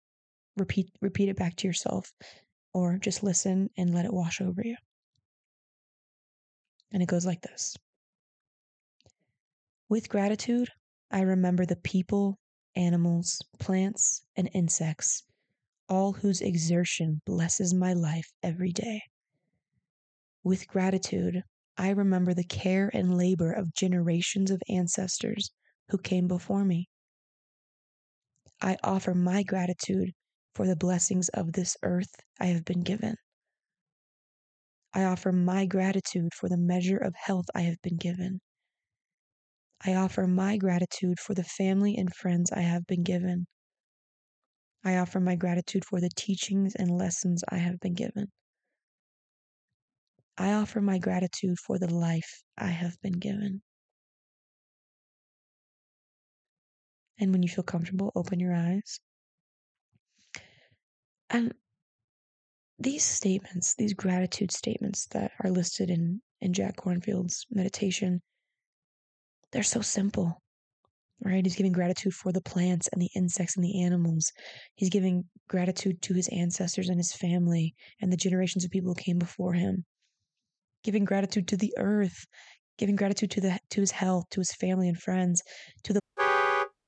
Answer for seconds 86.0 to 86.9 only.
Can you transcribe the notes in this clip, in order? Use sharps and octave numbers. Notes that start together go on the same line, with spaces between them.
G4 G#4 B4 C#5 G5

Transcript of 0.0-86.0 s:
repeat repeat it back to yourself or just listen and let it wash over you. And it goes like this. With gratitude, I remember the people, animals, plants, and insects, all whose exertion blesses my life every day. With gratitude, I remember the care and labor of generations of ancestors who came before me. I offer my gratitude for the blessings of this earth I have been given. I offer my gratitude for the measure of health I have been given. I offer my gratitude for the family and friends I have been given. I offer my gratitude for the teachings and lessons I have been given. I offer my gratitude for the life I have been given. And when you feel comfortable, open your eyes. And these statements, these gratitude statements that are listed in, in Jack Kornfield's meditation, they're so simple, right? He's giving gratitude for the plants and the insects and the animals. He's giving gratitude to his ancestors and his family and the generations of people who came before him giving gratitude to the earth, giving gratitude to the to his health, to his family and friends, to the